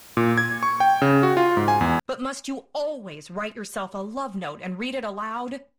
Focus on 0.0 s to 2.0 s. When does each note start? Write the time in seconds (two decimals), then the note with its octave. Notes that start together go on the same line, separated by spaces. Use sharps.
0.17 A#2
0.38 G#6
0.63 C#6
0.80 G5
1.02 C#3
1.23 F#4
1.37 F4
1.57 G#2
1.68 G#5
1.81 E2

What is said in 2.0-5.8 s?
But must you always write yourself a love note and read it aloud?